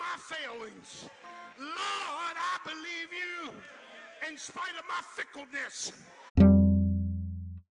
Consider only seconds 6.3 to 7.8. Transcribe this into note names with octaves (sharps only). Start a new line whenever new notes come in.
F2 G3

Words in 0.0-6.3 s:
my failings. Lord, I believe you in spite of my fickleness.